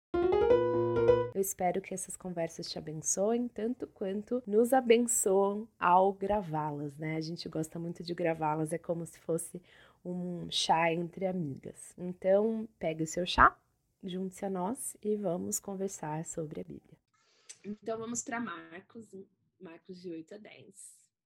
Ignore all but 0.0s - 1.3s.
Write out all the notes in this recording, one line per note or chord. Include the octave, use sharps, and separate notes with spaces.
F4
F#4
G#4
A#4
A#2 B4
A#2
A#2 A#4
B4